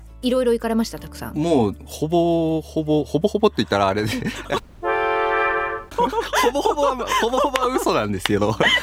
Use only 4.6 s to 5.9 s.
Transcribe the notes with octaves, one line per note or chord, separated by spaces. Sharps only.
F4 G4 A4 C#5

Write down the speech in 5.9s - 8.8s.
ほぼほぼはほぼほぼは嘘なんですけど